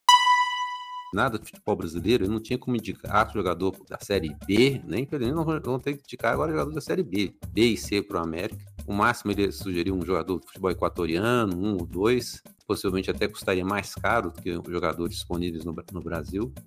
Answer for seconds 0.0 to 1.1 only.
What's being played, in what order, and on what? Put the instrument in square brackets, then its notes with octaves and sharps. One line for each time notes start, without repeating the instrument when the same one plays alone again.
[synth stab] B5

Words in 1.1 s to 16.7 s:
nada de futebol brasileiro, ele não tinha como indicar jogador da Série B, nem pelo menos não vão ter que indicar agora jogador da Série B, B e C para o América. O máximo ele sugeriu um jogador de futebol equatoriano, um ou dois, possivelmente até custaria mais caro do que jogadores disponíveis no, no Brasil.